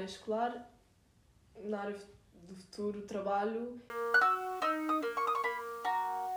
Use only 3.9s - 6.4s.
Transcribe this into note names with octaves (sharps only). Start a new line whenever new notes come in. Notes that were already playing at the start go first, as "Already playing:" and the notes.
Already playing: A#3
F#6
F#4 E6
D#4 E6
D#6
A#3
C#6
D#6
C#6
A#3 B5
F#4 A#5